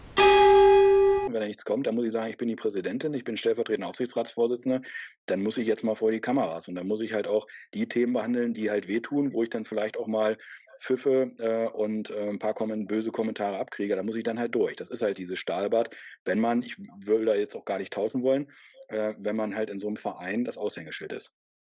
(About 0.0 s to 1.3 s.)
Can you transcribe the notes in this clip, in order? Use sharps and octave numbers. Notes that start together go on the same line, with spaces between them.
G4 G#5